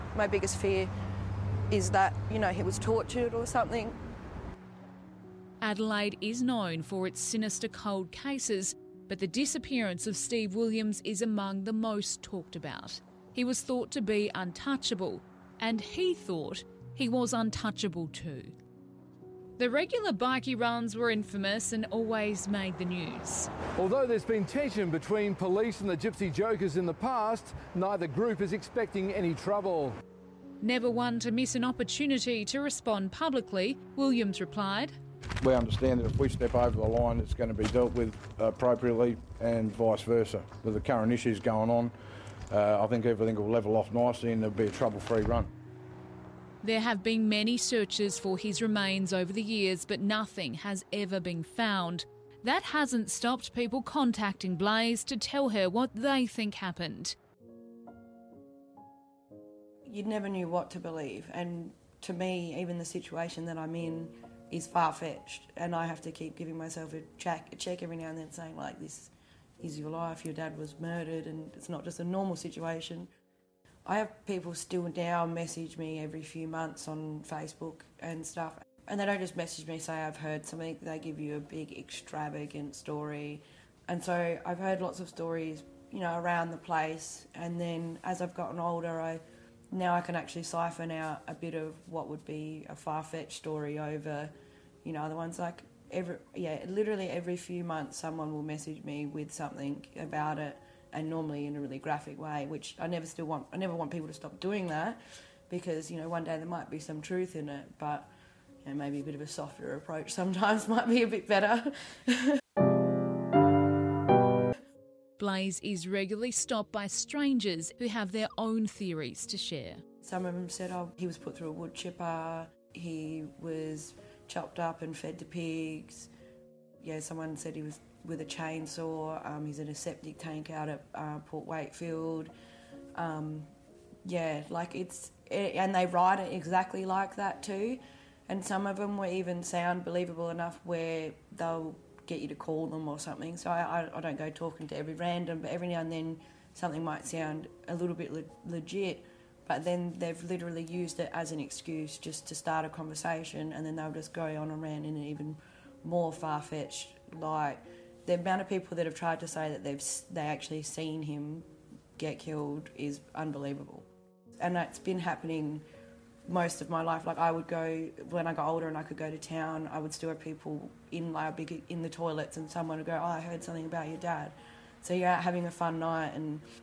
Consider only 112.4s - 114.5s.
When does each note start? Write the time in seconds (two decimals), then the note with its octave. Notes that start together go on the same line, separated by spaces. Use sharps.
112.57 C3 F3 G#3 D5
113.33 G2 D3 G3 F5
114.08 B2 G3 B3 G5